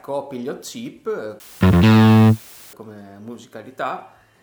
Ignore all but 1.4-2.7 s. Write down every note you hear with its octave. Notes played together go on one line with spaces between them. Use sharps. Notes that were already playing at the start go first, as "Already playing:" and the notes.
F#2
F2
A2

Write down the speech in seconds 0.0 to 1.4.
Copy, gli Hot Chip eh,